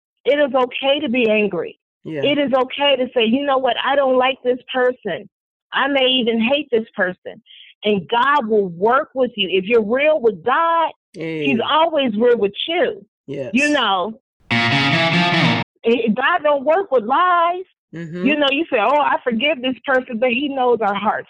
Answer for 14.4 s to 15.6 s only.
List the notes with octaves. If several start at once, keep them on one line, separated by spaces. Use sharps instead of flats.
A#2
C#3
E3
F3
E3
A#2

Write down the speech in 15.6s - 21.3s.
God don't work with lies. Mhm. You know, you say, oh, I forgive this person, but He knows our hearts.